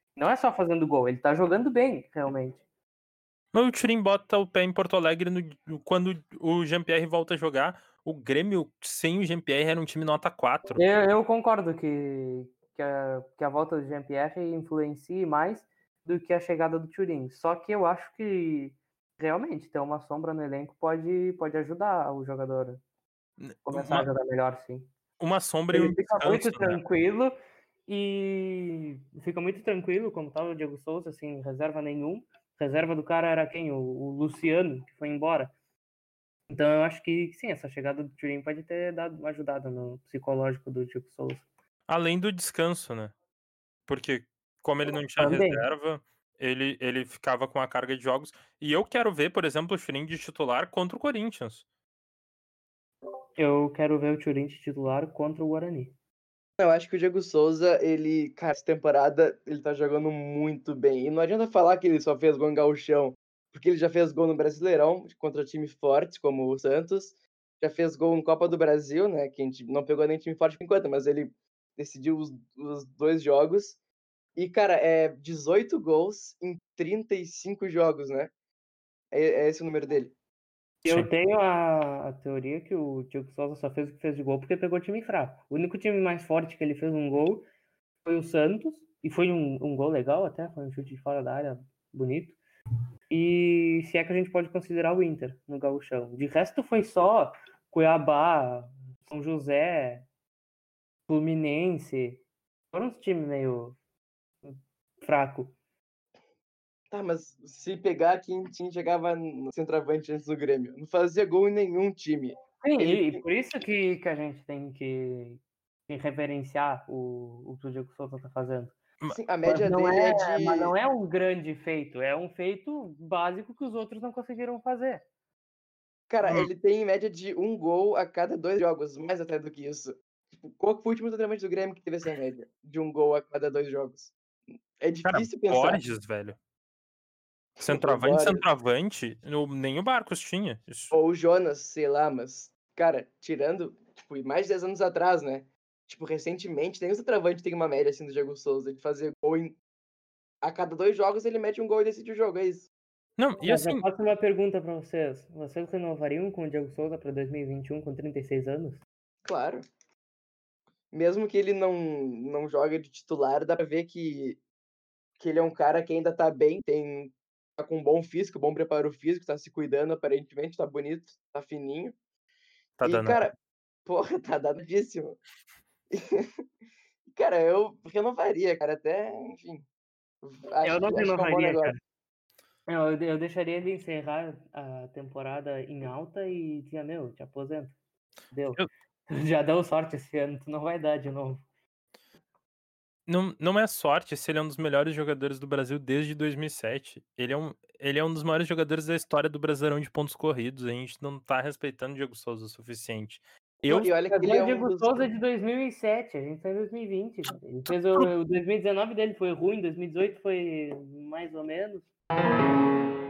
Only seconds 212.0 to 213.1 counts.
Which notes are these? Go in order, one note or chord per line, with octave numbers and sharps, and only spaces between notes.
E3
F3
A#3
A#2
C#3